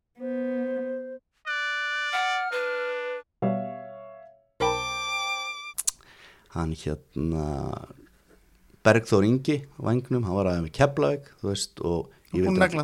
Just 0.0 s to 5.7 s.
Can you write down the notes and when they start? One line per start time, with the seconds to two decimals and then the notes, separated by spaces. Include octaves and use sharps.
0.20 B3 C5
1.47 D5 F#6
2.12 F#5 F6
2.52 D4 B4
3.42 B2 G3 C#5 E5 F5
4.60 B1 A#4 C5 G5 A5 B5 D6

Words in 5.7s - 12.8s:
hann hérna Bergþór Ingi á vangnum, hann var aðeins með Keflavík þú veist og að veit negla